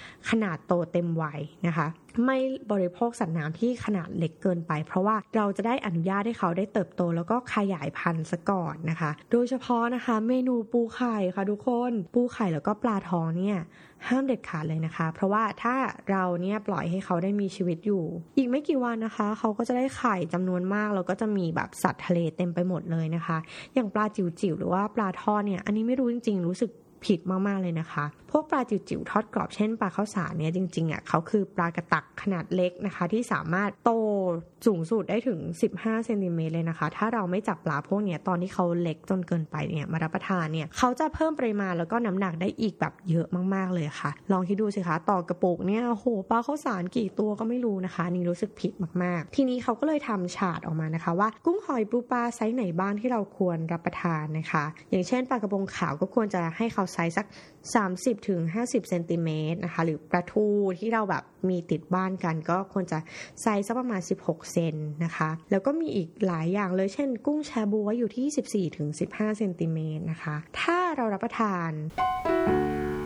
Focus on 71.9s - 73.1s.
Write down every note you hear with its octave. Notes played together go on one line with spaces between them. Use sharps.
F#5 C6
E4 F#4
D2 F#4